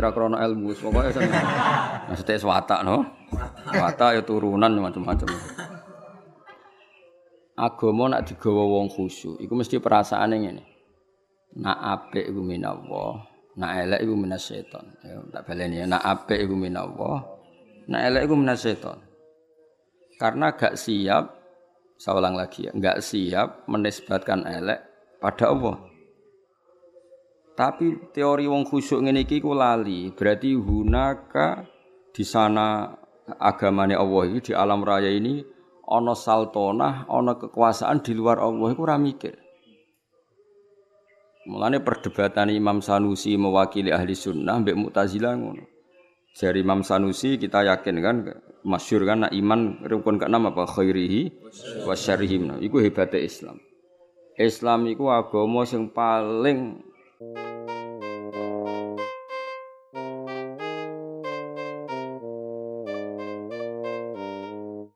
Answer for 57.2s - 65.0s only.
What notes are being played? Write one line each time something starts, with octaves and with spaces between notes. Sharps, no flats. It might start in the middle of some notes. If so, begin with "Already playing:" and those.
Already playing: A#2
G#4
A#4
G#2 C5
G#2 C5
A#4
C5
C5
C3 A#4
G4
D#3 G#4
D3 C5
C5
C3 A#4
A#2
G#2 D5
C5
A#2 D5
C5
G2 A#4
G#2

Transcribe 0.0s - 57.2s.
ra krana ilmu, pokoke seneng. Maksudnya swatak no. Watak ya turunan macam-macam agama nak digawa wong khusyuk iku mesti perasaane ngene. Nak apik iku minallah nak elek iku minas setan. Ya tak baleni ya nak apik iku minallah nak elek iku minas setan. Karena gak siap saya lagi ya gak siap menisbatkan elek pada Allah. Tapi teori wong khusyuk ngene iki ku lali berarti hunaka di sana agamanya Allah di alam raya ini ana saltonah, ana kekuasaan di luar Allah iku ora mikir. Mulane perdebatan Imam Sanusi mewakili ahli sunnah mbek Mu'tazilah ngono. Dari Imam Sanusi kita yakin kan masyhur kan nak iman rukun keenam apa khairihi wa syarrihi. Nah, iku hebatnya Islam. Islam iku agama sing paling